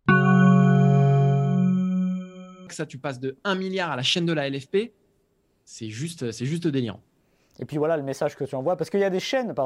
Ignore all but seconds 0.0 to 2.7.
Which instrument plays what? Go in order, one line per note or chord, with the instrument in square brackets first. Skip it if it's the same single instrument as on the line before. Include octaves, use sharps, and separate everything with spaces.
[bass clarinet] C#3 [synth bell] F#3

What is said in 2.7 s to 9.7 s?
que ça. Tu passes de 1 milliard à la chaîne de la LFP, c'est juste, c'est juste délirant. Et puis voilà le message que tu envoies, parce qu'il y a des chaînes, par